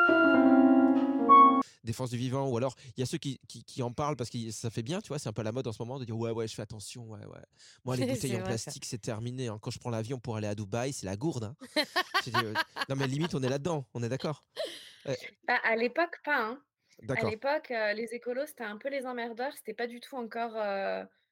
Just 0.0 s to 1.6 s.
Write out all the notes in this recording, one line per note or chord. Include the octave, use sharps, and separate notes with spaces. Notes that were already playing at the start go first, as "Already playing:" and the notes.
Already playing: F4 F6
E4
C#4
C4
C#4
A#3
C4 C#6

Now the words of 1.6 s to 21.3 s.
défense du vivant ou alors il y a ceux qui, qui, qui en parent parce que ça fait bien tu vois c'est un peu la mode en ce moment de dire ouais ouais je fais attention ouais ouais moi les bouteilles en plastique c'est terminé hein. quand je prends l'avion pour aller à Dubaï c'est la gourde hein. Dit, euh, non mais limite on est là-dedans on est d'accord Bah, à l'époque, pas. hein. À l'époque, euh, les écolos, c'était un peu les emmerdeurs. C'était pas du tout encore euh,